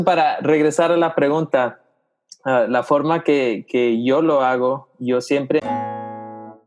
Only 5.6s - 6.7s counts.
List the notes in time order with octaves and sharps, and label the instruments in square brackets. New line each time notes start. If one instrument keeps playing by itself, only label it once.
[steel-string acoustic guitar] A2 B3 G#5